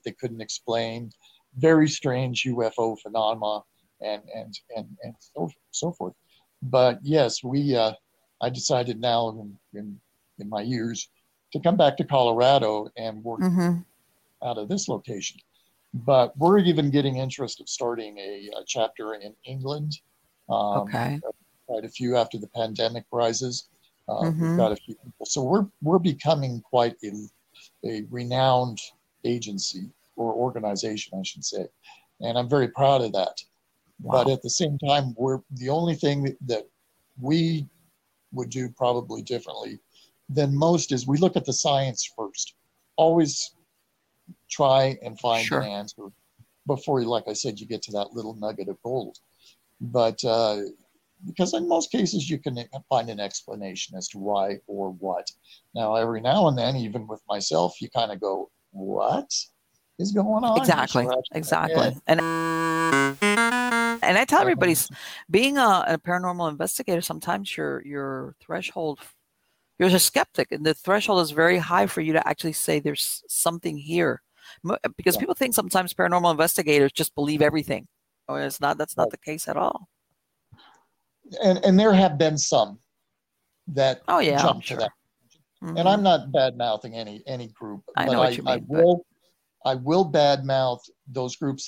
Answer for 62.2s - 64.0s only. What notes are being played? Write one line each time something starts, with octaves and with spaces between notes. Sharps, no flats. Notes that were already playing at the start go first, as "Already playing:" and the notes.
Already playing: E3
C#3
G#3
A#3
B3
A#3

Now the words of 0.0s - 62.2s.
they couldn't explain, very strange UFO phenomena, and and and and so, so forth. But yes, we uh, I decided now in, in, in my years to come back to Colorado and work mm-hmm. out of this location. But we're even getting interest of starting a, a chapter in England. Um, okay. Quite a few after the pandemic rises. Uh, mm-hmm. We've got a few people, so we're we're becoming quite a, a renowned agency or organization, I should say, and I'm very proud of that. Wow. But at the same time, we're the only thing that, that we would do probably differently than most is we look at the science first. Always try and find sure. an answer before, like I said, you get to that little nugget of gold. But uh, because in most cases you can find an explanation as to why or what. Now, every now and then, even with myself, you kind of go, "What is going on?" Exactly, exactly. And